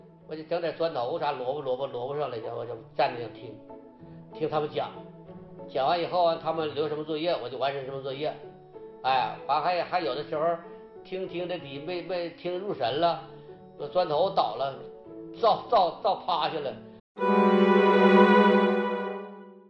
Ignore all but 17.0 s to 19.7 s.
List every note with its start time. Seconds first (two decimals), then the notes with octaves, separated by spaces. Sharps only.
17.19 G3 G#3 F#4 B4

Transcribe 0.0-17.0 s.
我就整点砖头啥萝卜萝卜萝卜上来的，我就站着听，听他们讲。讲完以后啊，他们留什么作业，我就完成什么作业。哎，完还还有的时候听听的底没没听入神了，砖头倒了。照照照趴下了，